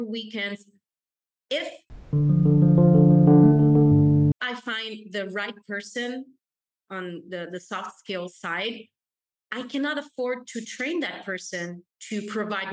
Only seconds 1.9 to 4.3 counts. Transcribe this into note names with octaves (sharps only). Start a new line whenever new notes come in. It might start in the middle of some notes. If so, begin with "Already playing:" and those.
D3
F3
D3
F3
F3
D3
F3
D3
A3
D3
D3
G2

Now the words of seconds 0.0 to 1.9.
weekends if